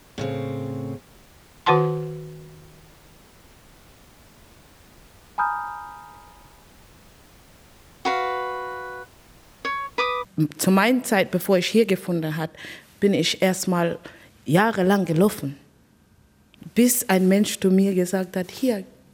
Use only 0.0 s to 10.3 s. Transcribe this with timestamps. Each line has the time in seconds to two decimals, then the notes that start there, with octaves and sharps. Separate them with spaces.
0.18 A2 C#3 C4
1.66 D#3 F#4 B4 F#5 A5 C6
5.38 G#5 A#5 B5 D#6 F6 G6
8.05 F#4 B4 F5
9.65 C#5
9.98 B4 D6 D#6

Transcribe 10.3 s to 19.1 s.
zu meiner Zeit, bevor ich hier gefunden habe, bin ich erst mal jahrelang gelaufen, bis ein Mensch zu mir gesagt hat, hier